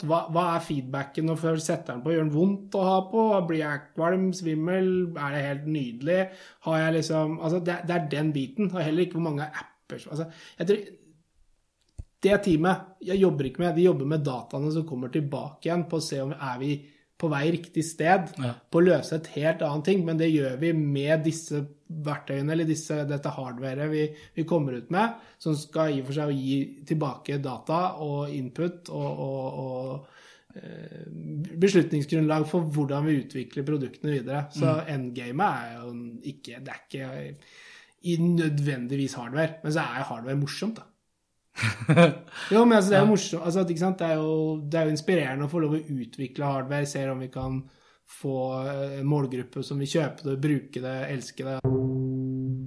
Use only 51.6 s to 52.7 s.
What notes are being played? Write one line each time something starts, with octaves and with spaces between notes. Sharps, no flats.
C3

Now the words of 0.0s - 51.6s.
Hva, hva er feedbacken når før setter den på? Gjør den vondt å ha på? Blir jeg kvalm, svimmel? Er det helt nydelig? Har jeg liksom Altså, det, det er den biten, og heller ikke hvor mange apper Altså, jeg tror det teamet jeg jobber ikke med, de jobber med dataene som kommer tilbake igjen på å se om er vi på vei riktig sted, Ja. på å løse et helt annet ting. Men det gjør vi med disse verktøyene, eller disse, dette hardwaret vi, vi kommer ut med, som skal i og for seg gi tilbake data og input og, og, og eh, beslutningsgrunnlag for hvordan vi utvikler produktene videre. Så endgamet er jo ikke Det er ikke i nødvendigvis hardware, men så er hardware morsomt, da. Jo, men altså, det er jo morsomt. Altså? Det, er jo, det er jo inspirerende å få lov å utvikle hardware, se om vi kan få eh, en målgruppe som vil kjøpe det, bruke det, elske det.